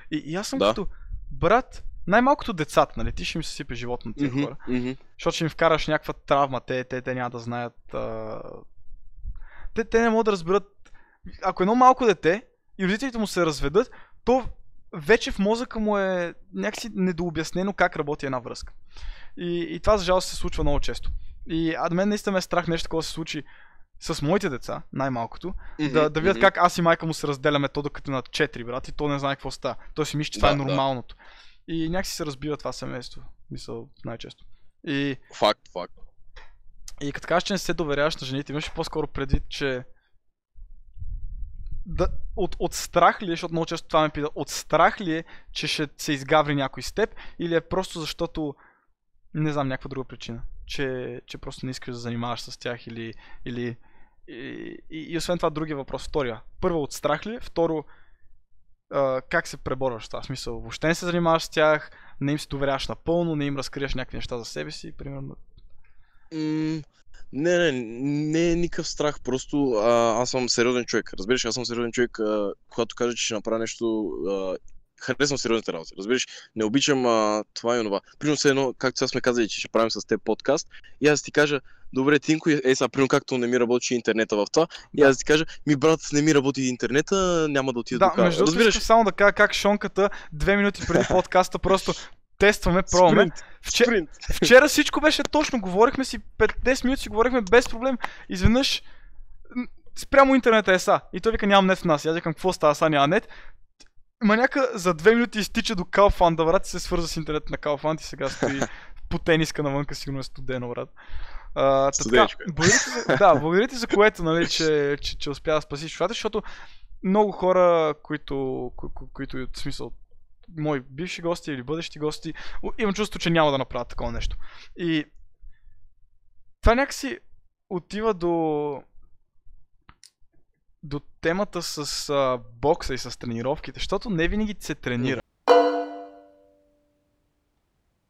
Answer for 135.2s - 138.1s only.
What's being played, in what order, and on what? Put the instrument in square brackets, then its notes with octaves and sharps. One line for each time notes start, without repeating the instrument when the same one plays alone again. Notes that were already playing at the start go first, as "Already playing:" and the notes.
[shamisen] D4 B4 F5